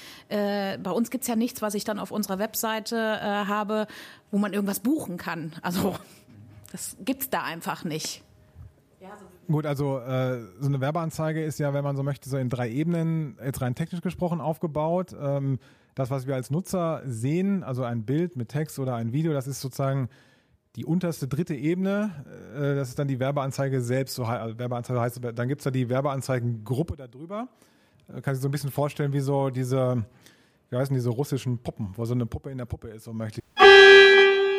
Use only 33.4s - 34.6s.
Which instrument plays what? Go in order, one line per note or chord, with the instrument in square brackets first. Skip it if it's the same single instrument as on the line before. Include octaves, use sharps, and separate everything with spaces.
[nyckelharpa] G4 G#5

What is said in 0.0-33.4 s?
äh, bei uns gibt's ja nichts, was ich dann auf unserer Webseite äh, habe, wo man irgendwas buchen kann. Also das gibt's da einfach nicht. Ja, so Gut, also äh, so eine Werbeanzeige ist ja, wenn man so möchte, so in drei Ebenen, jetzt rein technisch gesprochen, aufgebaut. Ähm, das, was wir als Nutzer sehen, also ein Bild mit Text oder ein Video, das ist sozusagen die unterste dritte Ebene. Äh, das ist dann die Werbeanzeige selbst. So, also Werbeanzeige heißt, dann gibt's da die Werbeanzeigengruppe darüber. Äh, kann sich so ein bisschen vorstellen, wie so diese, wie heißen diese russischen Puppen, wo so eine Puppe in der Puppe ist, so möchte